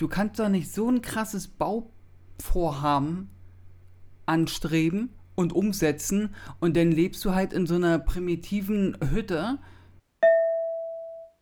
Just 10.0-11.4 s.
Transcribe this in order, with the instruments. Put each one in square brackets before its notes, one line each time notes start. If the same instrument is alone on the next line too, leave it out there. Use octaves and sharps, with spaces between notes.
[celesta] E5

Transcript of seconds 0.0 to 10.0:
Du kannst doch nicht so ein krasses Bauvorhaben anstreben und umsetzen und dann lebst du halt in so einer primitiven Hütte,